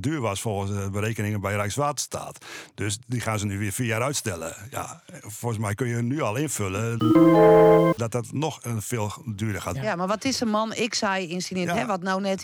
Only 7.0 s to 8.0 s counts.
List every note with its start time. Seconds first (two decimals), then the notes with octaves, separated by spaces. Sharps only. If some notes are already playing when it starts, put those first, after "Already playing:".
7.01 A#2 D#4 E4
7.15 E3 C5
7.33 A4 D#5 G#5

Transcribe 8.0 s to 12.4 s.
dat dat nog veel duurder gaat. Ja, maar wat is een man, ik zei insinueert, ja. hè, wat nou net